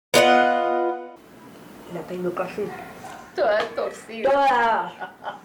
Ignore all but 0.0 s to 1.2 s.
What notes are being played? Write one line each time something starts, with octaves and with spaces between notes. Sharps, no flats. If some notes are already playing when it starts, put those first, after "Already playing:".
B3 F4 D#5 F#5